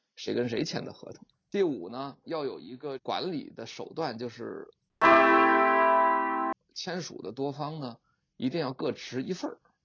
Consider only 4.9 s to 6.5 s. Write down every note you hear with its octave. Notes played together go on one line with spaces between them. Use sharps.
A3 C4 E4 G4